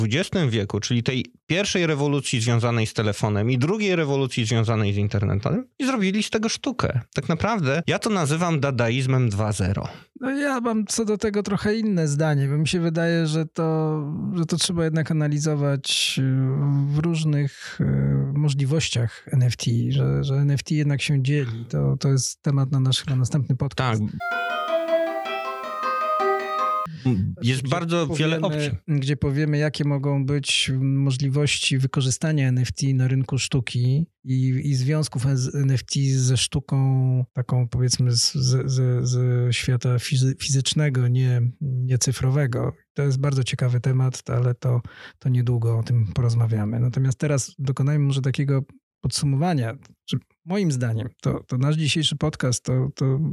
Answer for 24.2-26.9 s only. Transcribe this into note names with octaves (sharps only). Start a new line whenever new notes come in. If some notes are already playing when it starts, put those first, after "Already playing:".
Already playing: F5
B4
D#5
E4
E4
G4
G4 E5
C5
D#5
C5
D#5
G4
D#5
C5